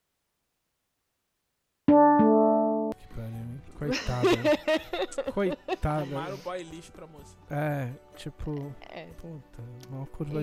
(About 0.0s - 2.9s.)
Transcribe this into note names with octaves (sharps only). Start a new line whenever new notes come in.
D4
A3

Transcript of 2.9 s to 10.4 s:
que pariu? Coitada. Coitada. Tomaram o boy lixo pra moça. É, tipo, É. puta, uma curva